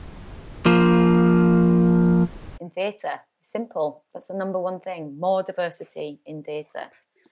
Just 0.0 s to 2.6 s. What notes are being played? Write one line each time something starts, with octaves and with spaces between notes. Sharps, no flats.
F3 A#3